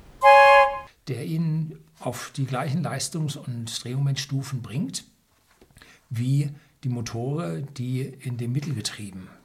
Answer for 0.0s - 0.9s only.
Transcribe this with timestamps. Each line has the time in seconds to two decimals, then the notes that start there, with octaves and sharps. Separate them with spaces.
0.22 C#5 G#5 C6